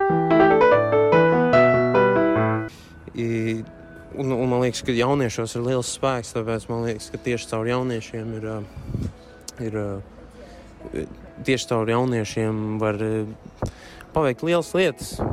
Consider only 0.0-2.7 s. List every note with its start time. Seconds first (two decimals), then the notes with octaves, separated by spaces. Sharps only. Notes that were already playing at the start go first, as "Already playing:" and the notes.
Already playing: G4
0.10 E3
0.30 A3 E4
0.40 G4
0.50 D4 A4
0.61 B4
0.71 A2 D5
0.92 D4 A4
1.12 E3 B4
1.32 B3
1.53 B2 E5
1.74 B2
1.94 G3 B4
2.16 E4
2.35 A2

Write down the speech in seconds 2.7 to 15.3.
un, un man liekas, ka jauniešos ir liels spēks, tāpēc man liekas, ka tieši caur jauniešiem ir, ā, ir ā, tieši caur jauniešiem var paveikt lielas lietas